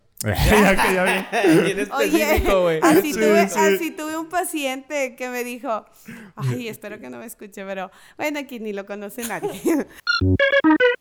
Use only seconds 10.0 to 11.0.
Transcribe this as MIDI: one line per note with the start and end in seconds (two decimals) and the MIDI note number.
10.07 10.19 89
10.21 10.35 42
10.40 10.50 73
10.52 10.60 73
10.64 10.76 63
10.80 10.94 71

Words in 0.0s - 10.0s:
Oye, así, tuve, así tuve un paciente que me dijo, ay, espero que no me escuche, pero bueno, aquí ni lo conoce nadie.